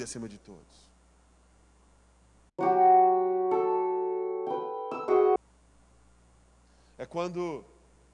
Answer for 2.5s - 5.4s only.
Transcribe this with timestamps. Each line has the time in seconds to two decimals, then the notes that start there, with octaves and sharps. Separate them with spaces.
2.58 F#3 F#4 G4
3.51 A4
4.47 B4 G5
4.91 E6
5.08 F#4 G#4 D#5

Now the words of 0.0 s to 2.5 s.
acima de todos.